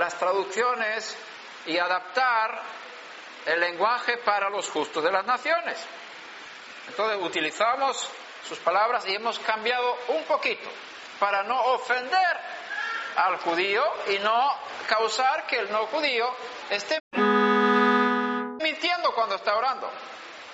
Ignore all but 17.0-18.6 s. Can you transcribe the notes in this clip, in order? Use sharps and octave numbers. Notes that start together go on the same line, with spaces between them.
G#3 B3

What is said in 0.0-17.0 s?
las traducciones y adaptar el lenguaje para los justos de las naciones. Entonces utilizamos sus palabras y hemos cambiado un poquito para no ofender al judío y no causar que el no judío esté